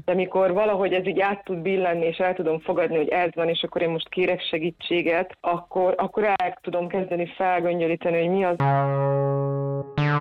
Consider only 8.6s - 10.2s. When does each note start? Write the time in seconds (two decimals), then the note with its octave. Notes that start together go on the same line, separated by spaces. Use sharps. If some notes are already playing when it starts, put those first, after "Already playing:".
Already playing: C#3
9.98 D3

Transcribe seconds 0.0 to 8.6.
de mikor valahogy ez így át tud billenni, és el tudom fogadni, hogy ez van, és akkor én most kérek segítséget, akkor, akkor el tudom kezdeni felgöngyölíteni, hogy mi az